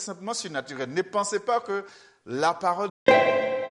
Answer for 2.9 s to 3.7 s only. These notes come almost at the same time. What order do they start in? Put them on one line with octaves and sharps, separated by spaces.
C5 G5 E5